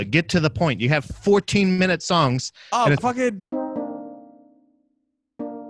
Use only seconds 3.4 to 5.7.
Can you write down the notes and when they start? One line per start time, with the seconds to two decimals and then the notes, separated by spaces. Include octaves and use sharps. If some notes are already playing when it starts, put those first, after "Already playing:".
3.52 C4 D#4
3.76 A#3 D4
5.39 A#3 D4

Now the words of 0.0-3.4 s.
Get to the point. You have 14 minute songs. Oh, fucking!